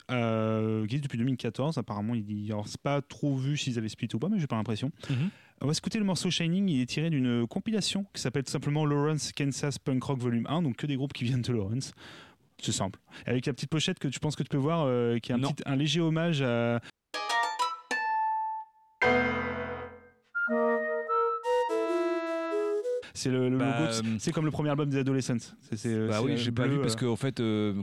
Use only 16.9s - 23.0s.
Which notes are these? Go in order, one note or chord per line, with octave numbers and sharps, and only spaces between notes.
G#4 D5 D#5
A#4 D5 F5 A#5
A5
B5 E6
A5
F1 A3 B3 B4 G6 C7
F6
A#3 D#5
A#4
A#4 E6
B4 A#5
E4 A4
F4
E5
G#4
B4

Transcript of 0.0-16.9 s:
euh, qui existe depuis 2014. Apparemment, il alors c'est pas trop vu s'ils avaient split ou pas, mais j'ai pas l'impression. Mhm. On va écouter le morceau Shining. Il est tiré d'une compilation qui s'appelle tout simplement Lawrence Kansas Punk Rock Volume 1, donc que des groupes qui viennent de Lawrence. C'est simple. Avec la petite pochette que tu penses que tu peux voir, euh, qui est un, Non. petit- un léger hommage à.